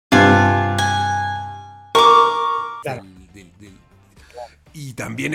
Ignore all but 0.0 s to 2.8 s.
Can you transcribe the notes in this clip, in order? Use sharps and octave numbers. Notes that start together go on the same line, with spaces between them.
G2 C3 F4 G#5
G#5
A#4 C#6 D6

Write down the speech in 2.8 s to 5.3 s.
Claro. del, del- del-". Y también